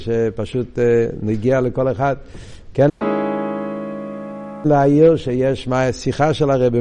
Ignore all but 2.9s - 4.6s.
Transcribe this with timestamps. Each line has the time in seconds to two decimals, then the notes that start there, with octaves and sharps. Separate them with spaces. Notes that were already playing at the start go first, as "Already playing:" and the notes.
3.01 D#3 G#3 C#4 E4 G#4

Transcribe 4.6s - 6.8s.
להעיר שיש שיחה של הרבי